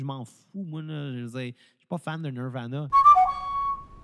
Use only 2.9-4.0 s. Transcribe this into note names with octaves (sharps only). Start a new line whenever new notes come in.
C#6
D6
F#5
C#6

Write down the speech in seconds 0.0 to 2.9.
m'en fous. Moi, là, je veux dire, je suis pas fan de Nirvana.